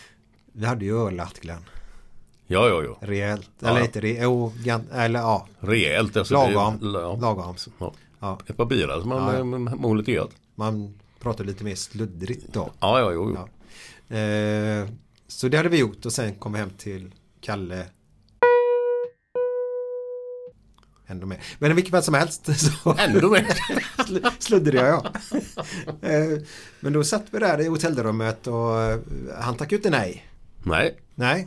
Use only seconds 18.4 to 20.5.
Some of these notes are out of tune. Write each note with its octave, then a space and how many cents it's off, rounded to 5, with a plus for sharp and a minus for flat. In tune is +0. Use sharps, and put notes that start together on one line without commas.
B4 -30
B4 +0